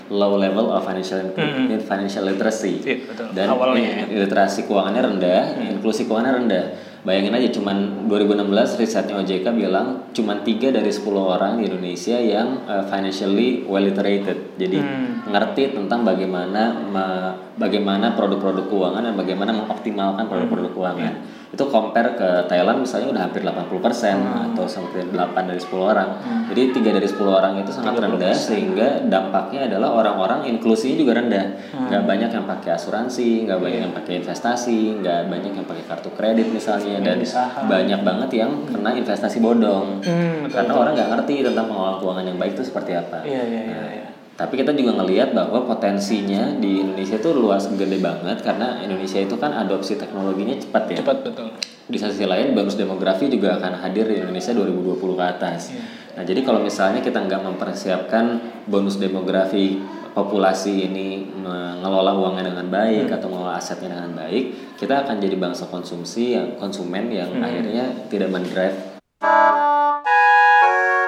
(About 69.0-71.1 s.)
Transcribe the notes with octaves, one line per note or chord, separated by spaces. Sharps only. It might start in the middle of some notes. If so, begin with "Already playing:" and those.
G#3 D4 E4
D4
B4 G#5 A#5
F#4 A#4 C#5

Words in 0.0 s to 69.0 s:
low level of financial financial literacy. Iya, betul. dan Awalnya in- literasi keuangannya rendah, inklusi keuangannya rendah. Bayangin aja cuman 2016 risetnya OJK bilang cuman 3 dari 10 orang di Indonesia yang uh, financially well literated. Jadi ngerti tentang bagaimana me- bagaimana produk-produk keuangan dan bagaimana mengoptimalkan produk-produk keuangan. Itu compare ke Thailand misalnya udah hampir 80% atau sampai 8 dari 10 orang. Jadi 3 dari 10 orang itu sangat rendah sehingga dampaknya adalah orang-orang inklusinya juga rendah. Nggak banyak yang pakai asuransi, nggak banyak yang pakai investasi, nggak banyak yang pakai kartu kredit misalnya dan saham. banyak banget yang kena investasi bodong. Hmm, betul, Karena orang nggak ngerti tentang pengelolaan keuangan yang baik itu seperti apa. Iya, iya, iya, iya. Tapi kita juga ngelihat bahwa potensinya di Indonesia itu luas gede banget karena Indonesia itu kan adopsi teknologinya cepat ya. Cepat betul. Di sisi lain bonus demografi juga akan hadir di Indonesia 2020 ke atas. Nah jadi kalau misalnya kita nggak mempersiapkan bonus demografi populasi ini mengelola uangnya dengan baik atau mengelola asetnya dengan baik, kita akan jadi bangsa konsumsi yang konsumen yang akhirnya tidak mendrive